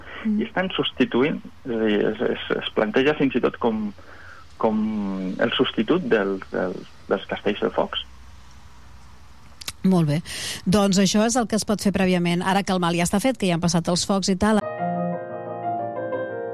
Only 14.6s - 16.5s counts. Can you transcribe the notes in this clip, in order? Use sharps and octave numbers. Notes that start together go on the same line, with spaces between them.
A#2 D#5
F3 F5
F3 D#5
F3 C5
A#2 D#5
A#2 D#5
A2 F5
G3 D5
A2 C5
G3 C5
G3 A#4